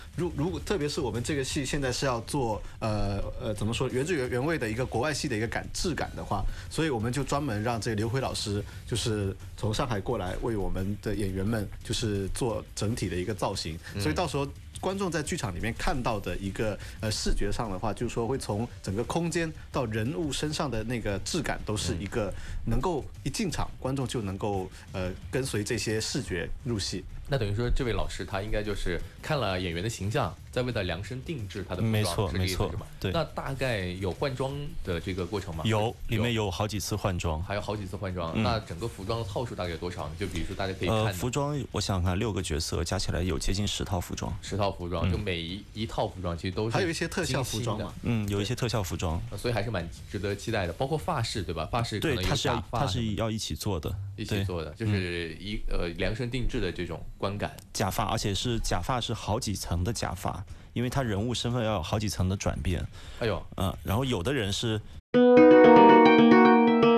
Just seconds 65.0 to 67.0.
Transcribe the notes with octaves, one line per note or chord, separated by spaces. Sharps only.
B3
D#4
F#4
A#3
G3
F#4
G5
A#3
F#4
G5
E5
A#3